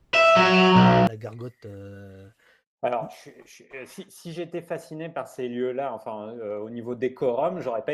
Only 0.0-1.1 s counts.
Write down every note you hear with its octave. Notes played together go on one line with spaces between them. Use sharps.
E5
F#3
B1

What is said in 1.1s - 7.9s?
la gargote. Alors, euh, si, j'étais fasciné par ces lieux-là, enfin, euh, au niveau décorum, j'aurais pas